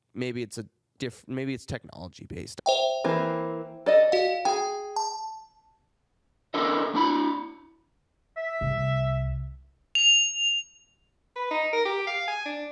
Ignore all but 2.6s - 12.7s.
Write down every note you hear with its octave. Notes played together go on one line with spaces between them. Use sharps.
C5 E5 G5
E3 A#3 C4
A4 D5 D#5
F#4 F5
G#4 G5
A5
C#4 D4 E4 A4 A#4 D#5
D4 E4 B5
E5
C2
F7
B4
D#4
A#4
G4
F5
G#5
D4